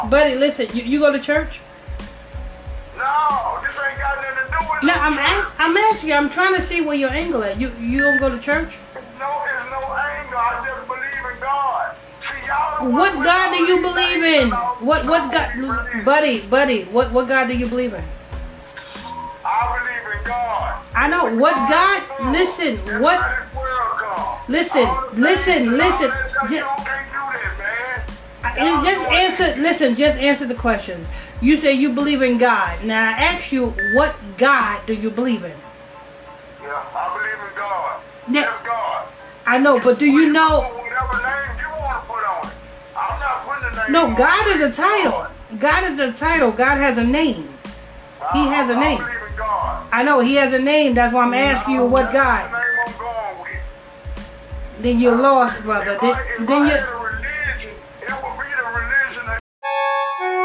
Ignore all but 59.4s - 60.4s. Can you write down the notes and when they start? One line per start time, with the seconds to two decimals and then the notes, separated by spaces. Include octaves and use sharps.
59.64 C#5 G#5 A5
60.20 F#4 C#6